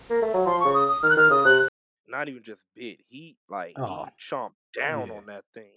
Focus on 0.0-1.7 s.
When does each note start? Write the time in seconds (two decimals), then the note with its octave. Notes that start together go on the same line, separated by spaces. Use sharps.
0.10 A#3
0.22 A3
0.34 F#3
0.46 F3 C6
0.60 C#3 C#6
0.74 D#6
0.88 D#6
1.03 D#3 F6
1.10 F#6
1.17 D#3 F6
1.31 C#3 D#6
1.45 C3 F#6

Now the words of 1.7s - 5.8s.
Not even just bit. He like Oh, he chomped down yeah, on that thing.